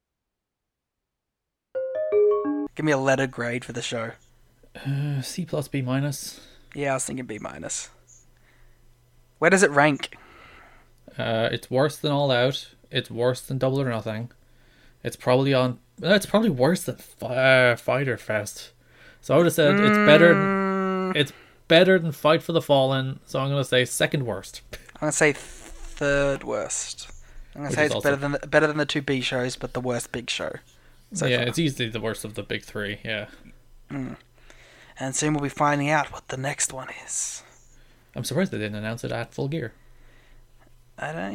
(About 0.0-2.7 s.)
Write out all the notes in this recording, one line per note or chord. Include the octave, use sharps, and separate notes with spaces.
C5
D#5
G#4
C#6
D4